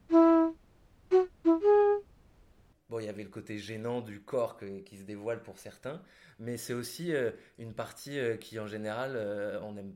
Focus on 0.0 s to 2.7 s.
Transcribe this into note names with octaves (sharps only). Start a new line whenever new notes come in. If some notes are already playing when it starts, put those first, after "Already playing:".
E4
F#4
E4
G#4